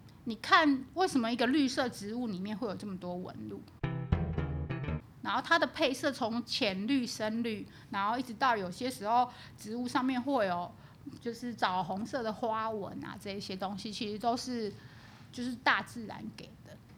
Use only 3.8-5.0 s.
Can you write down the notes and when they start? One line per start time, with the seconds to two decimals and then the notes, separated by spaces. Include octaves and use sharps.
3.83 C3 E3
4.12 F1 E2 D#3 G3
4.37 D#2 C#3 E3
4.70 C3 E3
4.83 D#2 D3